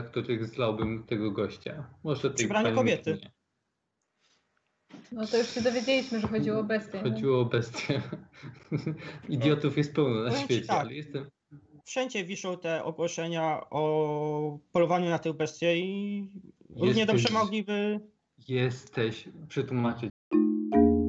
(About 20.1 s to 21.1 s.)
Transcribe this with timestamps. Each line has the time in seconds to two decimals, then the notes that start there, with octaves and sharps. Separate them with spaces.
20.31 A3 D#4 F4
20.72 E2 A#3 D4 G#4 F5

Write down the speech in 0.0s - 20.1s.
których zlałbym tego gościa. Może tej Przebranie kobiety. nie. No to już się dowiedzieliśmy, że chodziło o bestię. nie? Chodziło o bestię. Idiotów jest pełno na Powiem ci świecie, tak. ale jestem... Wszędzie wiszą te ogłoszenia o polowaniu na tych bestie i równie Jesteś- dobrze mogliby. Jesteś, przetłumaczę